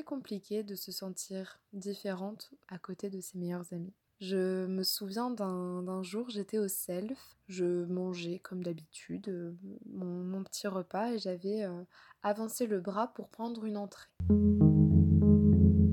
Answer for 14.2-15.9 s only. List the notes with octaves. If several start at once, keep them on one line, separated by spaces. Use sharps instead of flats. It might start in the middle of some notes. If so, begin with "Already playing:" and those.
Already playing: F2
G#3
D#3
F2
G#3
F2